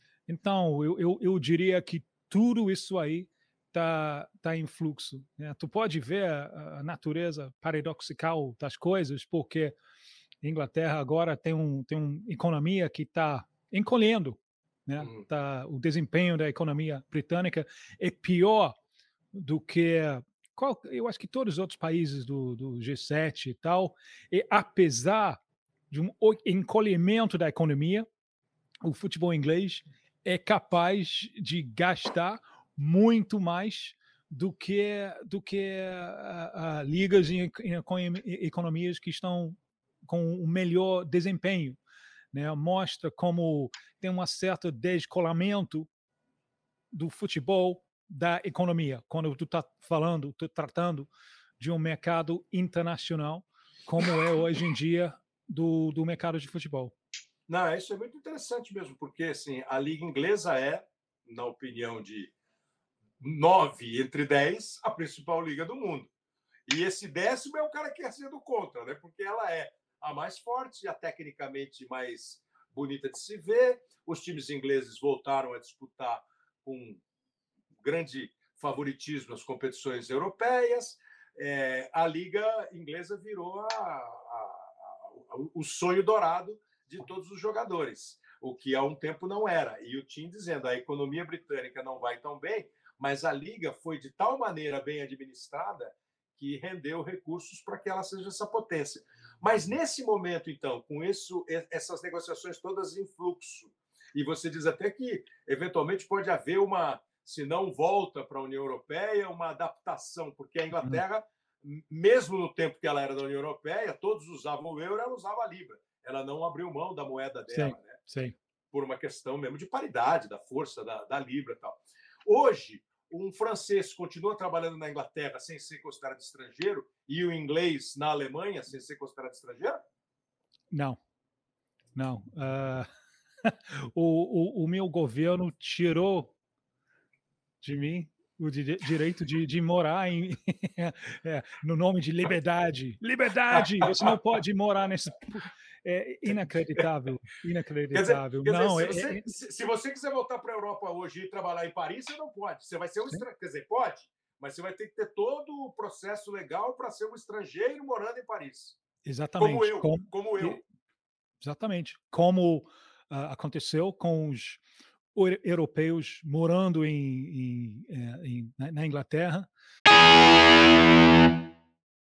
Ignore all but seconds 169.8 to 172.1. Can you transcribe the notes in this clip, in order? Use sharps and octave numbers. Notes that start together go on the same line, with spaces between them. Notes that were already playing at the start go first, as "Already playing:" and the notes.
E2 G#4